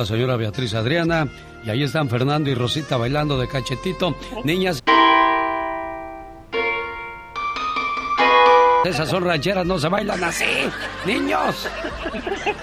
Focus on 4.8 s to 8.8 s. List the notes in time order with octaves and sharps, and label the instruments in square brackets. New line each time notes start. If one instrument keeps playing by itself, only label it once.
[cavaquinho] E4 G4 A#4 C6
F4 A#4 C#5
D6
D#6
D6
D6
F4 G#4 B4 D#5 C#6
D6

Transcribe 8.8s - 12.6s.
esas son rancheras, no se bailan así. ¡Niños!